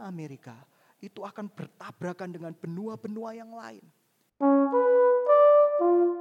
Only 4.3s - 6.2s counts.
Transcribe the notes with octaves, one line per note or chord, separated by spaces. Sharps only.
C#4
B4
D5
F4